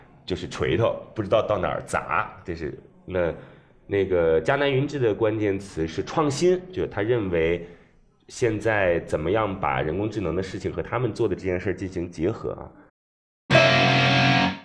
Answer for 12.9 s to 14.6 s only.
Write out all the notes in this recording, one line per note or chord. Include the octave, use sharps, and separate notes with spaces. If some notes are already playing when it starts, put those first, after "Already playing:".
C2 F#2 A#3 E5